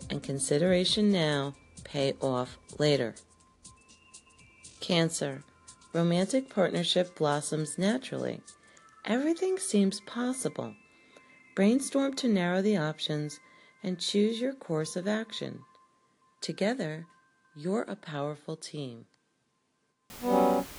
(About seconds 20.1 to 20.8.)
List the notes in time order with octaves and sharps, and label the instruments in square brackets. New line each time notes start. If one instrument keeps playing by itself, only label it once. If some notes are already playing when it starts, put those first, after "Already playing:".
[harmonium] B3
G3
F#3
C#4